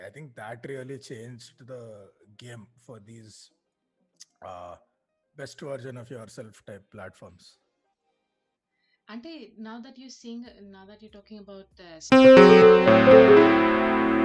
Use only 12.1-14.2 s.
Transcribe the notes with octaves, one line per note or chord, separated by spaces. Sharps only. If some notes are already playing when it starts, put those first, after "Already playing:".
C4 C5
C5
F#3 G#4
A4
F#3 A4
A2 C#5
C5
C4 A4
G#4
E4